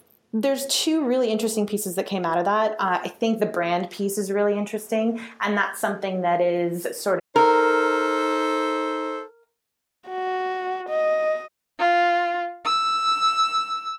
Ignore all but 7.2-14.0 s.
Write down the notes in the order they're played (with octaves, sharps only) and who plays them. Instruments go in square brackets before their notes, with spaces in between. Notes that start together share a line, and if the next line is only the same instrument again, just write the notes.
[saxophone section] D#4 A4 C5 [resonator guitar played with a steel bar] A#4
[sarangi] F#4
D#5
[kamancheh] F4
E6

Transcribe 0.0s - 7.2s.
there's two really interesting pieces that came out of that. Uh, I think the brand piece is really interesting, and that's something that is sort